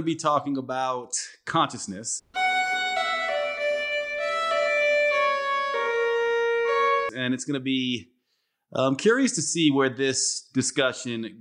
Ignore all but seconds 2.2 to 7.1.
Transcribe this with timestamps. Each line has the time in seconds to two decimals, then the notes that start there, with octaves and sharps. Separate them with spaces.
2.35 F#5
2.96 E5
3.28 D5
3.59 D5
3.90 D5
4.20 E5
4.51 D5
5.12 C#5
5.74 A#4
6.66 C#5